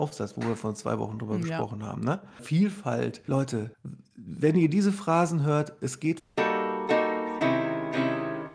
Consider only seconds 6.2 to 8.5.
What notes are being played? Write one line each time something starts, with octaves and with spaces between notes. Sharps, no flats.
G3 A#3 D#4 F#4 A4
G3 A#3 D#4 F#4 A4
C3 D#3 G#3 C#4 E4
C3 D#3 G#3 C#4 E4